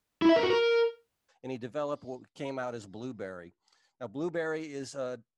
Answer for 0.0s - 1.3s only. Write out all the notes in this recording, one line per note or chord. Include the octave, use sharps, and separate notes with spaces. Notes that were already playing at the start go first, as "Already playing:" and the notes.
E4
E5
A#4
F#4
A#4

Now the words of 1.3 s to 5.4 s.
and he developed what came out as blueberry. Now, blueberry is uh,